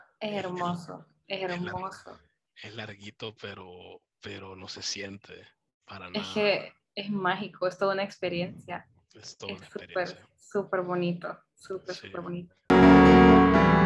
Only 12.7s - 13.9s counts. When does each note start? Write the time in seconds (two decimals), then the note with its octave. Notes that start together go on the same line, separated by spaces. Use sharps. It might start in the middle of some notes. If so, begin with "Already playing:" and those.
Already playing: D2 C#3 F#3 A#3
12.82 D2
13.05 C#3 F#3 A#3
13.29 A2
13.54 E3 G3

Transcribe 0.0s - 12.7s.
Es hermoso, es, hermoso. Es, larguito, pero, pero no se siente para nada. Es que es mágico, es toda una experiencia. Es toda una experiencia. Súper bonito, súper, súper bonito.